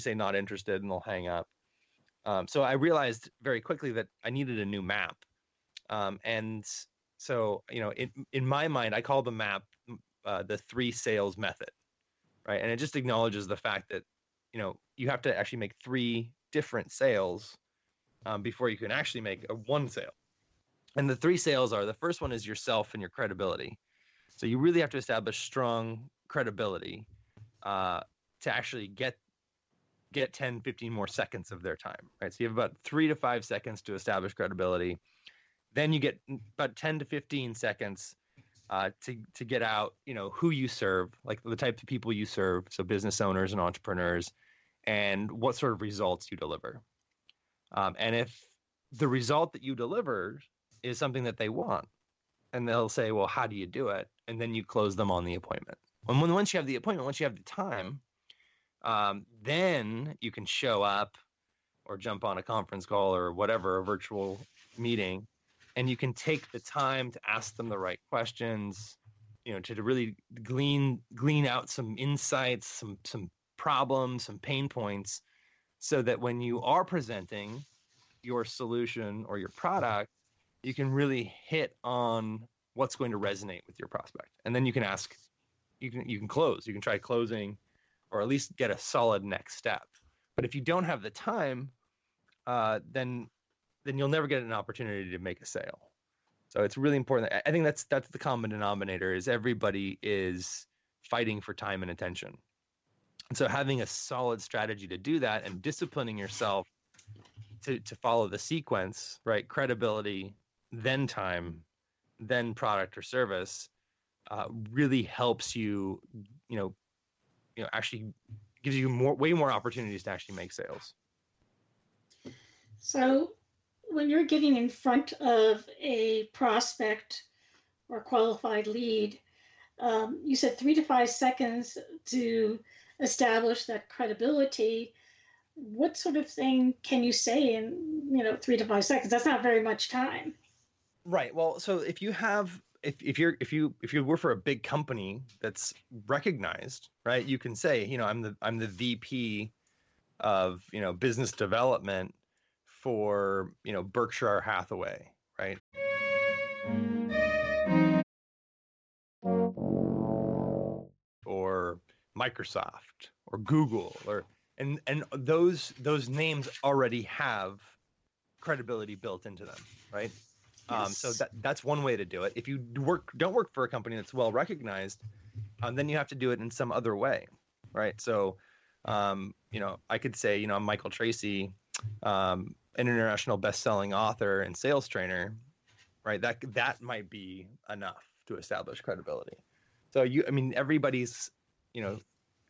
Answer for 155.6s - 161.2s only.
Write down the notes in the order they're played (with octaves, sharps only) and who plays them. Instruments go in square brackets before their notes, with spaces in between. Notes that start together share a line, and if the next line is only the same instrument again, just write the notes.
[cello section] C#5
G#2 A#3
D2 D5 D#5
E3 F#3 C4 D#4
[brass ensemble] F#2 F#3 A#3
F#1 A2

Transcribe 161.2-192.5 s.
or Microsoft or Google, or and and those those names already have credibility built into them, right? Um, yes. Um, so that that's one way to do it. If you work don't work for a company that's well recognized, um, then you have to do it in some other way, right? So, um, you know, I could say, you know, I'm Michael Tracy, um, an international best-selling author and sales trainer, right? That that might be enough to establish credibility. So you, I mean, everybody's, you know,